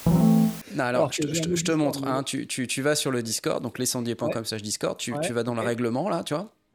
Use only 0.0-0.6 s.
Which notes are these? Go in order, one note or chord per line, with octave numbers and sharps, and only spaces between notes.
E3 F#3 A3 C4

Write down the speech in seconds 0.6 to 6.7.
Non, alors, Alors je, te- je montre. Hein, tu, tu, tu vas sur le Discord, donc lescendiers.com slash Discord. Tu, Ouais. tu vas dans le règlement, là, tu vois.